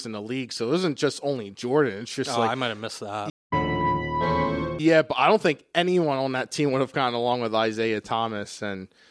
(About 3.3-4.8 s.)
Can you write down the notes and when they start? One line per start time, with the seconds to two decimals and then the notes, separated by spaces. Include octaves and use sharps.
3.52 D#1 A2 D3 F3 B5
4.21 E2 A3 C#4 C5 C#6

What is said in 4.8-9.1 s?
yeah, but I don't think anyone on that team would have gotten along with Isiah Thomas. And